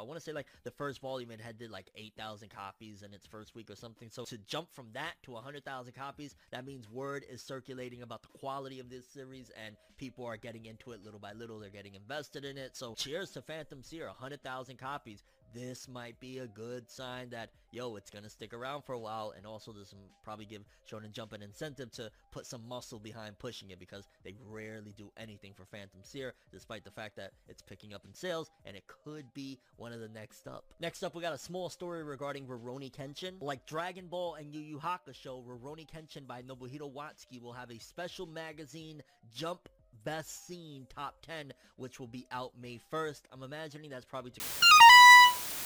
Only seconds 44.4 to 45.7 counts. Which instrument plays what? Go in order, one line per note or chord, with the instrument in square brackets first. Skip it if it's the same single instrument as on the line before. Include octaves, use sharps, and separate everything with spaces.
[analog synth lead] F6
D#6
A#5
B5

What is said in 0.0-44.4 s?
I want to say like the first volume it had did like 8,000 copies in its first week or something. So to jump from that to 100,000 copies, that means word is circulating about the quality of this series and people are getting into it little by little. They're getting invested in it. So cheers to Phantom Seer, 100,000 copies. This might be a good sign that, yo, it's going to stick around for a while. And also this will probably give Shonen Jump an incentive to put some muscle behind pushing it because they rarely do anything for Phantom Seer, despite the fact that it's picking up in sales it could be one of the next up. Next up, we got a small story regarding Rurouni Kenshin. Like Dragon Ball and Yu Yu Hakusho, Rurouni Kenshin by Nobuhiro Watsuki will have a special magazine Jump best scene top 10 which will be out may 1st i'm imagining that's probably to